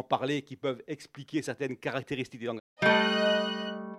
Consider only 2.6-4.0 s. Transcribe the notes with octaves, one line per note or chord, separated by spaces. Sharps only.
G3 A3 D#5 F#6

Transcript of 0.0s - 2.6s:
parlées qui peuvent expliquer certaines caractéristiques des langues